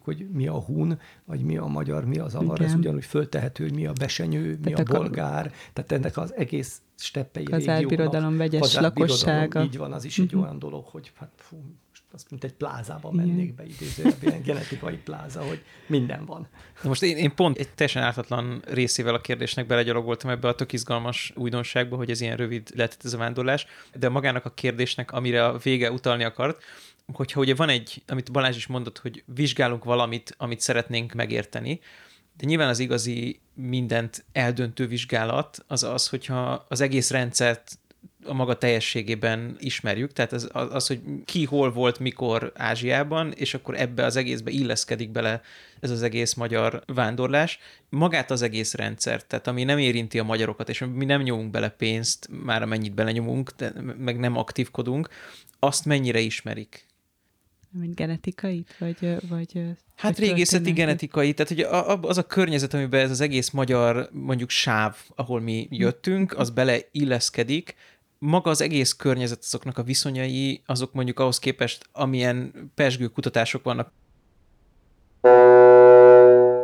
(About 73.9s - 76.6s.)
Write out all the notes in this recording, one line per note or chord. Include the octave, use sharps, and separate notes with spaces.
B2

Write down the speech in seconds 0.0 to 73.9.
hogy mi a hun, vagy mi a magyar, mi az avar, Igen. ez ugyanúgy föltehető, hogy mi a besenyő, mi tehát a bolgár, a... tehát ennek az egész steppei régiónak. vegyes lakossága. Így van, az is egy uh-huh. olyan dolog, hogy hát fú, azt mint egy plázába mennék be idézőjelben, genetikai pláza, hogy minden van. Na most én, én pont egy teljesen ártatlan részével a kérdésnek belegyalogoltam ebbe a tök izgalmas újdonságba, hogy ez ilyen rövid lett ez a vándorlás, de magának a kérdésnek, amire a vége utalni akart, hogyha ugye van egy, amit Balázs is mondott, hogy vizsgálunk valamit, amit szeretnénk megérteni, de nyilván az igazi mindent eldöntő vizsgálat az az, hogyha az egész rendszert a maga teljességében ismerjük, tehát az, az, hogy ki hol volt, mikor Ázsiában, és akkor ebbe az egészbe illeszkedik bele ez az egész magyar vándorlás. Magát az egész rendszer, tehát ami nem érinti a magyarokat, és mi nem nyomunk bele pénzt, már amennyit belenyomunk, de meg nem aktívkodunk, azt mennyire ismerik? Mint genetikai, vagy, vagy Hát vagy régészeti genetikai, tehát hogy az a környezet, amiben ez az egész magyar mondjuk sáv, ahol mi jöttünk, az bele illeszkedik, maga az egész környezet, azoknak a viszonyai, azok mondjuk ahhoz képest, amilyen pesgő kutatások vannak